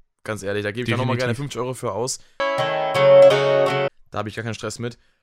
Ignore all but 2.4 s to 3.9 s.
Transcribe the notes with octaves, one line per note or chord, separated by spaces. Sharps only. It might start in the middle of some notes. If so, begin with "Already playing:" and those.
Already playing: C#4 E4
D#3 A3
C#3 F#3 A3
E4
C#3 F#3 A3 D#4 F#4
C#3 F#3 A3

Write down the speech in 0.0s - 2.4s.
ganz ehrlich. Da gebe ich auch nochmal gerne Definitiv. 50 Euro für aus.